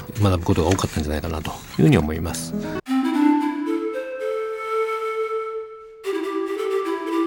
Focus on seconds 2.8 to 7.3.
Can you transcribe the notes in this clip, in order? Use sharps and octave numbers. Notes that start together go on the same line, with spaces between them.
C4
E4
D4
E4
A4
C5
A4
G4
E4
G4
G4
A4
G4
E4
A4
G4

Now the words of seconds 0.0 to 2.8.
学ぶことが多かったんじゃないかなというふうに思います。